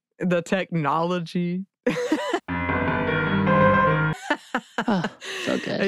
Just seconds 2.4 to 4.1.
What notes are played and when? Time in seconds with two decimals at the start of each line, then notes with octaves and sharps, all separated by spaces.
2.48 F2
2.69 G1
2.88 G1
3.07 D#3 A#4
3.27 G2
3.46 G#1 C5
3.61 C5
3.66 G#1
3.74 C5
3.87 D#3 A#4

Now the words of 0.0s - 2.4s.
the technology